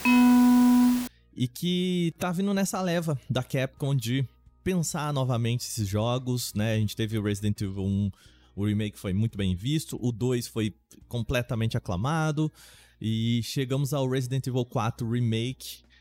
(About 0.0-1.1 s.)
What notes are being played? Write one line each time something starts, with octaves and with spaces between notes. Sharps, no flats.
B3